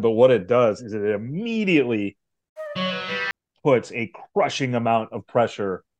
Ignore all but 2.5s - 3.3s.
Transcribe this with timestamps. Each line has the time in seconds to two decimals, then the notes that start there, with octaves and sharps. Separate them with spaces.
2.57 D#5
2.66 D5
2.76 F#3 C#5
2.92 B4
3.08 G3 B4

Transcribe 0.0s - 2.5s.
But what it does is it immediately